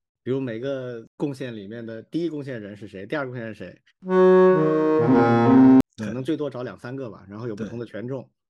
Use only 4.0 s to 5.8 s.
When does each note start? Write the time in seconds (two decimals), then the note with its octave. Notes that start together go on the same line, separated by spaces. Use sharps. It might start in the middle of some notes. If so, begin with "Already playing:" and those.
4.05 F#3
4.52 D#3
4.99 A#2
5.08 C3
5.14 A#2
5.46 C3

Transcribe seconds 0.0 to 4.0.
比如每个贡献里面的第一贡献人是谁，第二贡献是谁，